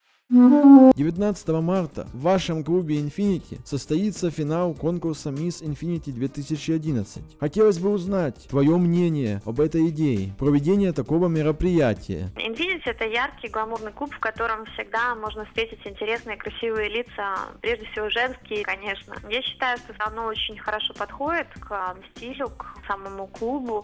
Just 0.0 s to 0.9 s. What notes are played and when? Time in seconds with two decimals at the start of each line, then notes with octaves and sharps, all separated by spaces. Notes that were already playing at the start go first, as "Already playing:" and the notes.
0.31 B3
0.49 D4
0.62 C#4
0.76 C4